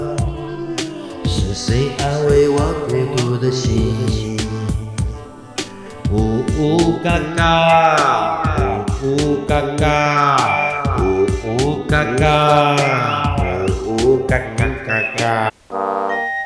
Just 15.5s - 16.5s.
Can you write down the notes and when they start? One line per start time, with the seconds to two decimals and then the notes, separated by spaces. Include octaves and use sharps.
15.72 G2 A#3 D#6
16.09 D#5 G5 A#6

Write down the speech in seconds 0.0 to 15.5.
是谁安慰我孤独的心？呜呜嘎嘎，嘎嘎，呜呜嘎嘎，呜呜嘎嘎嘎嘎，